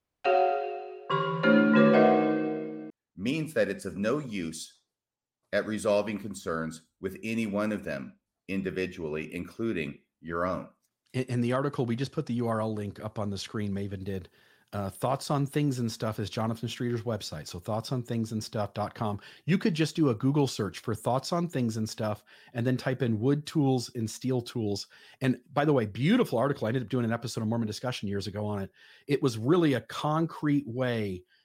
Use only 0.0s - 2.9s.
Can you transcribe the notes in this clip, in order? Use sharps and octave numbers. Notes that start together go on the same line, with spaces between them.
F#4 G#4 C#5 F5 F#5
D3 E3 G4 B5 C#6
A3 D4 E4 G4 C5 C#5
D#3 A3 F#4 B4 C#5 D6
D#4 F#4 A#4 D#5 E5 F#5